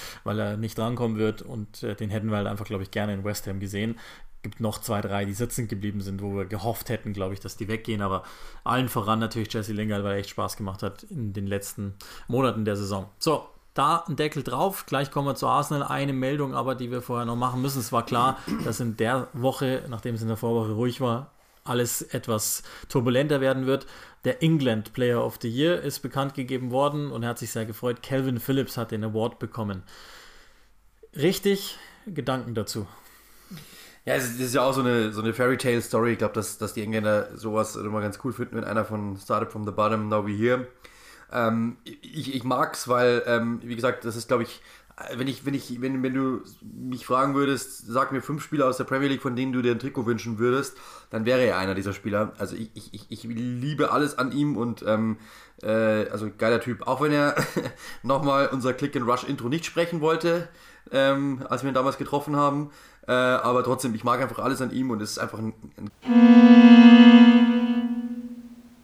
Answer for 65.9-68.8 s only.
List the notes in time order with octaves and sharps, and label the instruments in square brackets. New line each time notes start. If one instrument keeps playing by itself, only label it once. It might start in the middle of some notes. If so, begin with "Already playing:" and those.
[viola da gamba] A#3 B3